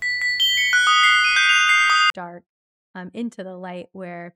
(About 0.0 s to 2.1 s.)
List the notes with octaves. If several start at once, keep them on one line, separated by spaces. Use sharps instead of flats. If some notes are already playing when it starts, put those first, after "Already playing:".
B6
B6
G7
C#7
F#6
D#6
C7
D#7
G6
F7
C7
D#6